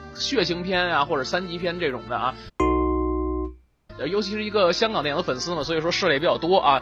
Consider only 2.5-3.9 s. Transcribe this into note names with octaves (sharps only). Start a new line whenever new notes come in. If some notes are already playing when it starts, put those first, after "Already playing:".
B1 D#4 F#4 C6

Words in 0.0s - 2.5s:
血腥片啊，或者三级片这种的啊，